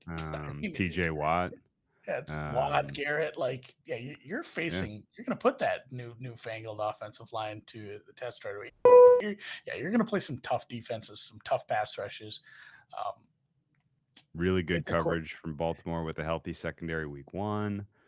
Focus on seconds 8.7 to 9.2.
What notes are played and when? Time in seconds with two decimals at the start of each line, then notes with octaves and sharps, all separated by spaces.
8.85 B4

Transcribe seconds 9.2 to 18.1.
You're, yeah, you're going to play some tough defenses, some tough pass rushes. Um, really good coverage from Baltimore with a healthy secondary week one.